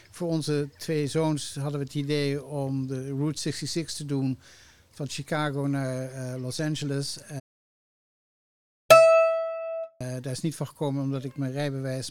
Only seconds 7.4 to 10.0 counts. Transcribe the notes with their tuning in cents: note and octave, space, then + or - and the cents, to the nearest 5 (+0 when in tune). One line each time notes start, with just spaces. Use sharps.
E5 -10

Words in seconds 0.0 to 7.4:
voor onze twee zoons hadden we het idee om de Route 66 te doen van Chicago naar eh, Los Angeles.